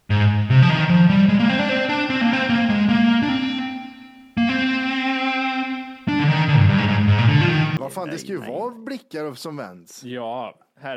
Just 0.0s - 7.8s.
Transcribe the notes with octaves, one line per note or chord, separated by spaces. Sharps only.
G#2
C3
F3
D#3
F3
G3
G#3
A#3
C4
D4
C4
D4
C4
A#3
C4
A#3
G#3
A#3
D4
C4
A#3
C4
D4
D3
D#3
D3
G2
G2
G#2
G#2
G#2
A#2
D3
F3
D#3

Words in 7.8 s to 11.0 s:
vad fan, det ska ju nej, vara blickar som vänds. Ja, När